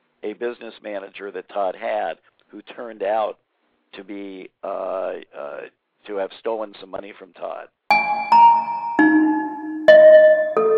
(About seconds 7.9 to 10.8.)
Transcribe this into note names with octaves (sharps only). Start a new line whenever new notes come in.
G#5
A#5
D#4
D#5
A4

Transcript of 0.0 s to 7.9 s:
a business manager that Todd had who turned out to be uh, uh, to have stolen some money from Todd,